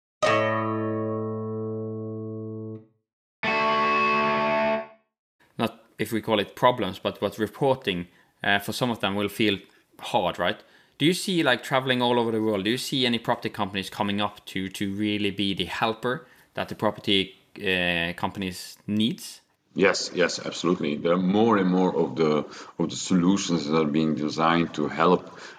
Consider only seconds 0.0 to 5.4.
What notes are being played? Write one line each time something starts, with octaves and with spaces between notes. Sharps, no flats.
A2 C#5 D#5
A3 F#4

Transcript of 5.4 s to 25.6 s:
not if we call it problems, but what reporting uh, for some of them will feel hard, right? Do you see like traveling all over the world? Do you see any property companies coming up to to really be the helper that the property uh, companies needs? Yes, yes, absolutely. There are more and more of the of the solutions that are being designed to help